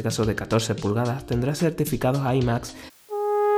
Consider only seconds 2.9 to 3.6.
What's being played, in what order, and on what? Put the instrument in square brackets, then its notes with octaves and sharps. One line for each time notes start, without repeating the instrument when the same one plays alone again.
[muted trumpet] G#4